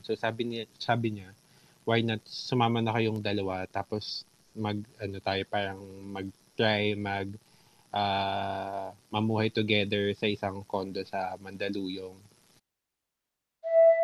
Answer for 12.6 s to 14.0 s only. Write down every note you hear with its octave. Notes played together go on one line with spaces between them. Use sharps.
E5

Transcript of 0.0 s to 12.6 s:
So sabi niya, sabi niya, why not sumama na kayong dalawa tapos mag ano tayo parang mag-try mag ah, mamuhay together sa isang condo sa Mandaluyong.